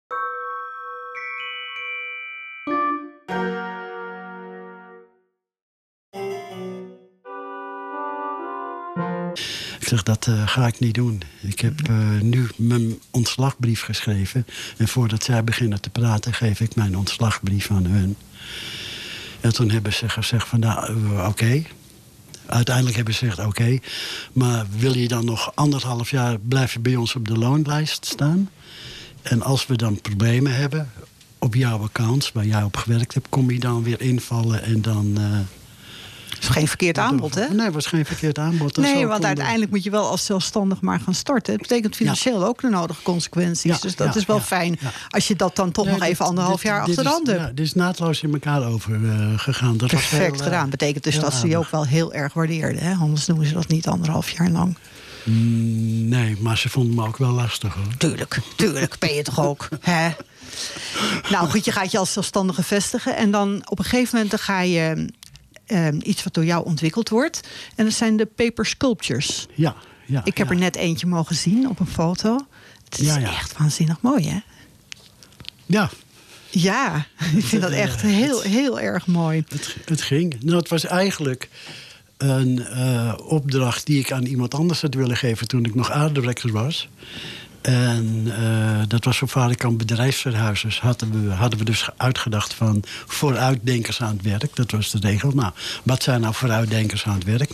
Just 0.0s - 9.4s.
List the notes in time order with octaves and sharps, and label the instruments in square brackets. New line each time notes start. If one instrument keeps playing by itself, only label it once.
[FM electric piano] B4 C#6 [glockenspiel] E6 G6
[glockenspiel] B6 C#7 D7
D#7 F#7
D7
[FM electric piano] D4 F4 [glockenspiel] D6 A6
[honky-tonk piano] F#3 A#3 A#4 G6
[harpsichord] G3 A3 C4 E4 G4 G#4
G#3 E4 F4 E5
B2 F#3 D5
[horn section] C#4 G4 B4
[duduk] D4
F4
[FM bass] F3 [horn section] A#4 B4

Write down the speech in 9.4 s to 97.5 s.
Ik zeg, dat eh, ga ik niet doen. Ik heb eh, nu mijn ontslagbrief geschreven. En voordat zij beginnen te praten, geef ik mijn ontslagbrief aan hun. En toen hebben ze gezegd van, nou, eh, oké. Uiteindelijk hebben ze gezegd, oké. maar wil je dan nog anderhalf jaar blijven bij ons op de loonlijst staan? En als we dan problemen hebben op jouw account, waar jij op gewerkt hebt... kom je dan weer invallen en dan... eh, is geen verkeerd aanbod, hè? Nee, het was geen verkeerd aanbod. Dat Nee, want uiteindelijk moet je wel als zelfstandig maar gaan starten. Het betekent financieel ook de nodige consequenties. Ja, dus dat ja, is wel fijn als je dat dan toch Nee, nog even anderhalf dit- jaar achter de hand hebt. Ja, dit is naadloos in elkaar over eh, gegaan. Dat was Perfect heel, eh, gedaan. Betekent dus dat ze je ook wel heel erg waardeerden. Hè? Anders doen ze dat niet anderhalf jaar lang. Nee, maar ze vonden me ook wel lastig hoor. Tuurlijk, tuurlijk ben je toch ook. Hè? Nou goed, je gaat je als zelfstandige vestigen. En dan op een gegeven moment dan ga je eh, iets wat door jou ontwikkeld wordt. En dat zijn de paper sculptures. Ja, ja. Ik heb ja. er net eentje mogen zien op een foto. Het is Ja, ja. echt waanzinnig mooi, hè? Ja, Ja, ik vind dat echt heel, heel erg mooi. het, het ging. Nou, het was eigenlijk een eh, opdracht die ik aan iemand anders had willen geven toen ik nog aarddirector was. En eh, dat was voor vaderkamp bedrijfsverhuizers. Hadden we, hadden we dus uitgedacht van vooruitdenkers aan het werk. Dat was de regel. Nou, wat zijn nou vooruitdenkers aan het werk?